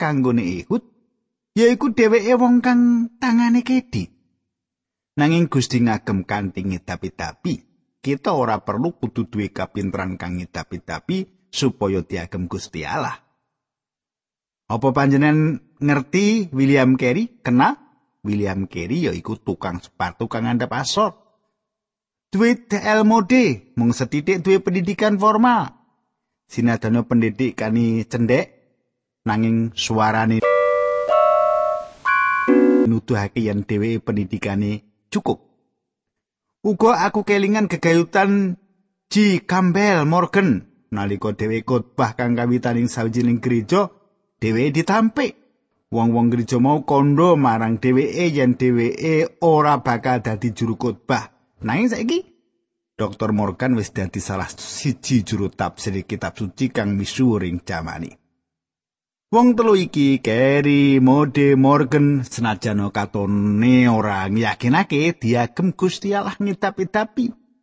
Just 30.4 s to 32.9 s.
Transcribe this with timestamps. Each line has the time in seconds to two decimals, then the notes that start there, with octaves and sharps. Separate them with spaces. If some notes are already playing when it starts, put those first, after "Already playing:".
30.42 B4 D5 D6 B6
31.08 D5 D#5 F5 C#6 E6
32.05 C6 C#6 F#6 G#6 D7
32.48 B3 C#4 D4 F#4 B4